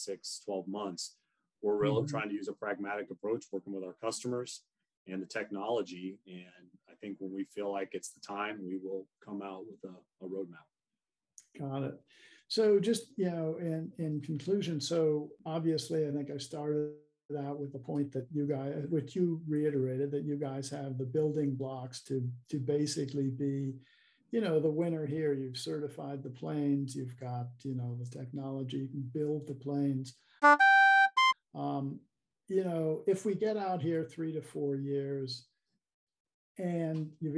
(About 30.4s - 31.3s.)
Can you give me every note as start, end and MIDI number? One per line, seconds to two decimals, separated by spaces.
30.43 30.53 62
30.60 31.05 79
31.17 31.30 84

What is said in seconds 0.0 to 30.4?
six, 12 months. We're really mm-hmm. trying to use a pragmatic approach, working with our customers and the technology. And I think when we feel like it's the time, we will come out with a, a roadmap. Got it. So just, you know, in, in conclusion, so obviously, I think I started out with the point that you guys, which you reiterated, that you guys have the building blocks to, to basically be, you know, the winner here. You've certified the planes, you've got, you know, the technology, you can build the planes.